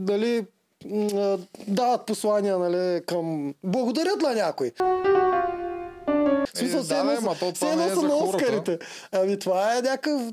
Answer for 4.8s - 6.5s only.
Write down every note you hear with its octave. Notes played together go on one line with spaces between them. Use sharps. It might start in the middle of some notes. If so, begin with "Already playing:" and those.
Already playing: F#4
G4
F#4
F4
D4
C#4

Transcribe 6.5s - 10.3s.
В смисъл, Е, да, бе, ма то това не е за на. Оскарите. Ами това е някакъв...